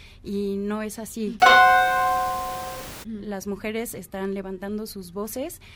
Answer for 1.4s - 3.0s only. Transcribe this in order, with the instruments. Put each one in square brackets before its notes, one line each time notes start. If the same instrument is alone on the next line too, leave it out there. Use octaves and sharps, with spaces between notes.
[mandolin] C5 F#5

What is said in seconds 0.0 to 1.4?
y no es así.